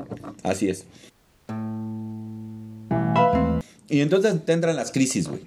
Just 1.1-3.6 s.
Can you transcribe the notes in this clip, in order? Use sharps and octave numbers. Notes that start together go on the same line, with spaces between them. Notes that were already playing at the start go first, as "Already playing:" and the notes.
A2
A1 B2 E3 G3
B4 E5 F5 B5
D#2 E3 G#3 A3 C4